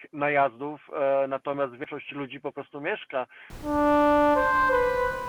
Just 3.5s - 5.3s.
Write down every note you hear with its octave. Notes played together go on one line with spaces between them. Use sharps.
D4
C5
B4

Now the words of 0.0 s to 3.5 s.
najazdów, e, natomiast większość ludzi po prostu mieszka